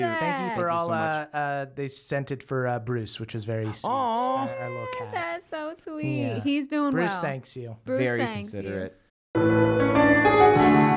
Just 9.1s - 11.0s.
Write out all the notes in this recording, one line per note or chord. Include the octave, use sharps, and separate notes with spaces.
A2 E3 A3 B4
B4
B4
C#4 C#5
D4 D5
G#4 G#5
F#4 F#5
D3 A3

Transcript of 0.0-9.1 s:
that. Thank you for Thank you all. so uh, uh, they sent it for uh, Bruce, which was very sweet. Aw. Uh, our little cat. That's so sweet. Yeah. He's doing well. Bruce, well. thanks you. Bruce, Very thanks you. considerate.